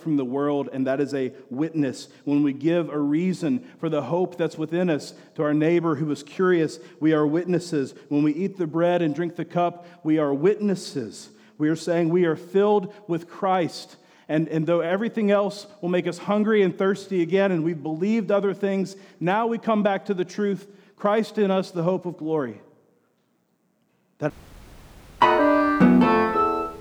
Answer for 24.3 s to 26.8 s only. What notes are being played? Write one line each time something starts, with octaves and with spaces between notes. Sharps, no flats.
A#2 A4 D#5 F#5 A#5 B5
D4 G4
F#2 E3 B3
F2 A3 A4
E2 E6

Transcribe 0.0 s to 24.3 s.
from the world, and that is a witness. When we give a reason for the hope that's within us to our neighbor who is curious, we are witnesses. When we eat the bread and drink the cup, we are witnesses. We are saying we are filled with Christ. And, and though everything else will make us hungry and thirsty again, and we've believed other things, now we come back to the truth Christ in us, the hope of glory. That